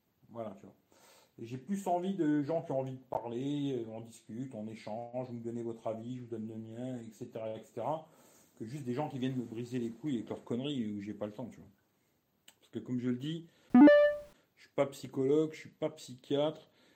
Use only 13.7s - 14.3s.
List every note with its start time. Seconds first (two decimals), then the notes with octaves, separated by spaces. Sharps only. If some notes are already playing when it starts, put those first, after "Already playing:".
13.74 B3
13.81 D4
13.87 D5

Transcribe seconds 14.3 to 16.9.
je suis pas psychologue, je suis pas psychiatre,